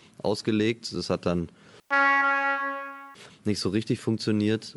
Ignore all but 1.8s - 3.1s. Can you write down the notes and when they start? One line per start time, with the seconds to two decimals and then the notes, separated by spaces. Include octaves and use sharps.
1.91 C#4
2.22 C#4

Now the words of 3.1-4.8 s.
nicht so richtig funktioniert.